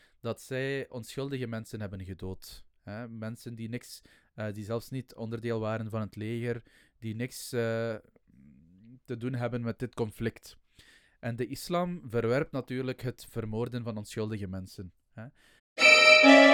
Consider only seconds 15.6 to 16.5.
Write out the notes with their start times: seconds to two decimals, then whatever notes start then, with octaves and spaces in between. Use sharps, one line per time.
15.80 D#5 E6 D7
16.23 C#4 D5 E5